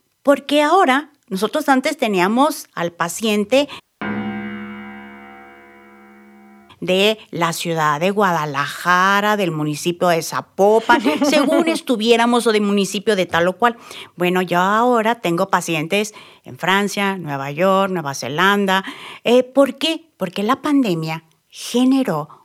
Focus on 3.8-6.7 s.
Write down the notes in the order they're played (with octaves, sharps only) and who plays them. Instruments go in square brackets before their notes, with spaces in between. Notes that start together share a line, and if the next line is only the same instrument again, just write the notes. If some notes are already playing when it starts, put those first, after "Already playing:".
[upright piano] C#2 A2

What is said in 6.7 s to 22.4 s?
de la ciudad de Guadalajara, del municipio de Zapopan, según estuviéramos o del municipio de tal o cual. Bueno, yo ahora tengo pacientes en Francia, Nueva York, Nueva Zelanda. Eh, ¿Por qué? Porque la pandemia generó